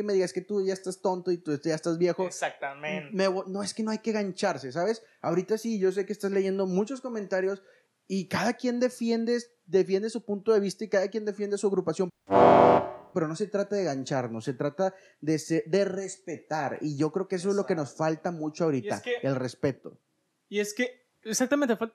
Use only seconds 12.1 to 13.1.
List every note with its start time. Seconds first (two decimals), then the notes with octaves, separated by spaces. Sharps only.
12.29 G2
12.34 B2
12.38 E2